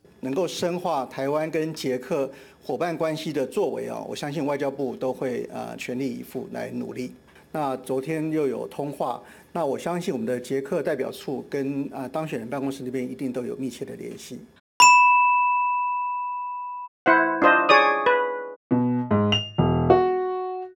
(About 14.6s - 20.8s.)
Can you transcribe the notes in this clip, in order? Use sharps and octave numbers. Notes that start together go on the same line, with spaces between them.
B5 E7
E4 C5 F#5
D4 F4 C5 D#5
G#4 C#5 D5 D#6
B4
B2
G#2
F7
E1
F#4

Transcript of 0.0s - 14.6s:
能够深化台湾跟捷克伙伴关系的作为啊，我相信外交部都会呃全力以赴来努力。那昨天又有通话，那我相信我们的捷克代表处跟啊当选人办公室那边一定都有密切的联系。